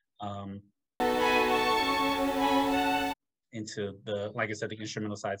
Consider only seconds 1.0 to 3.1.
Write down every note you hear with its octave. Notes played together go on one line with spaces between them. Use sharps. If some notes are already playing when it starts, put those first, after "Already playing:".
Already playing: B3 D#4 F#4 A4
G#5 B5
A5 C#6
C#4 F#4 A4
G#5 B5
F#5 A5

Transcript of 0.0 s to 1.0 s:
um,